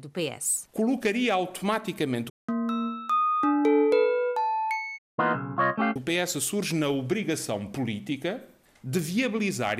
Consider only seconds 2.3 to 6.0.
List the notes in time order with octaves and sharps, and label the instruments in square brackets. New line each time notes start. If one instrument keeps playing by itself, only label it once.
[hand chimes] A#3
E6
D#6
D4
A4
B4
A5
C#7
[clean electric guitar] E3 A#3 B3 D#4 F4
B1 C#3
C2 F4 C#5 D#5
A3 C#4 G4 F5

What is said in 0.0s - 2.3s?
do PS. Colocaria automaticamente